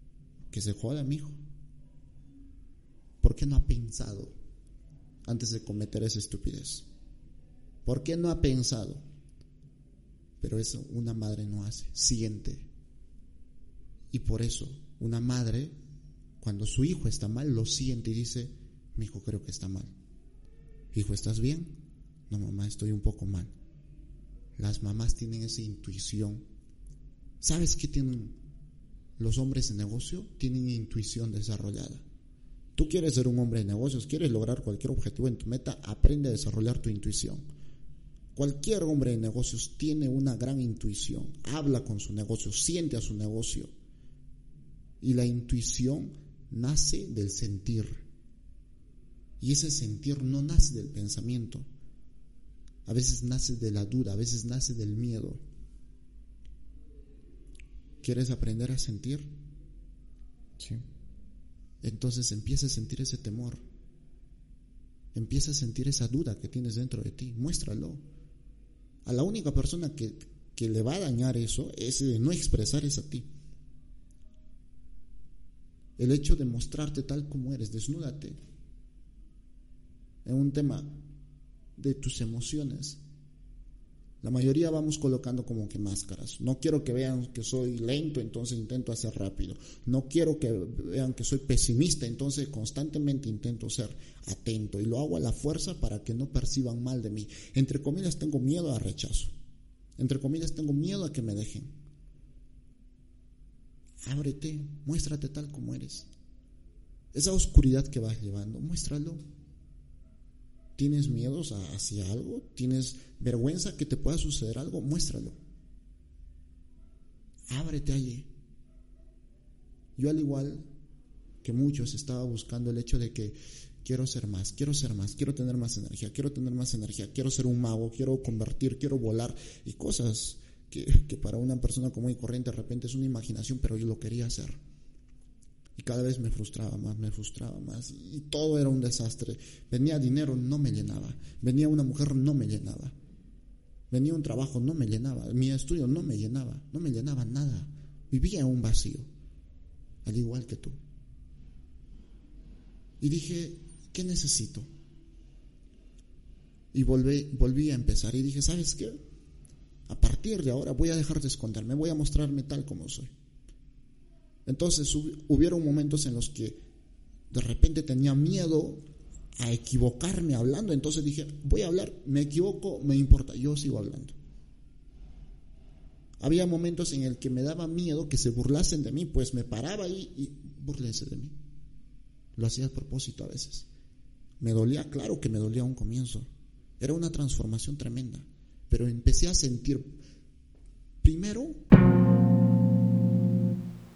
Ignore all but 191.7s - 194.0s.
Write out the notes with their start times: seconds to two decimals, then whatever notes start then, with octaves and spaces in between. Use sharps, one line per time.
191.72 A#2 F3 F#3 C4